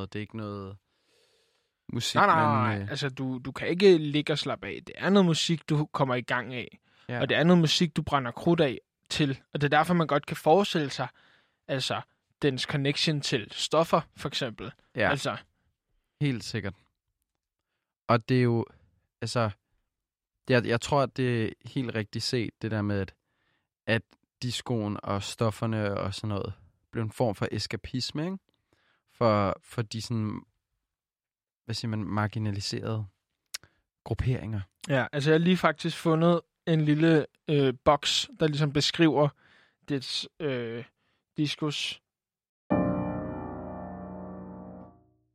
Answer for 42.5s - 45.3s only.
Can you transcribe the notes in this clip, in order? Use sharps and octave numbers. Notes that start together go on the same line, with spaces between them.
B1 F2 A#2 D3 C4 D5